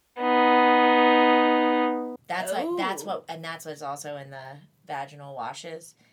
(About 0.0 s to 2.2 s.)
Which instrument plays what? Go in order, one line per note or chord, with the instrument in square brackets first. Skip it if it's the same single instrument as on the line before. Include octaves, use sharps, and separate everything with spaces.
[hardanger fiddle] B3 D#4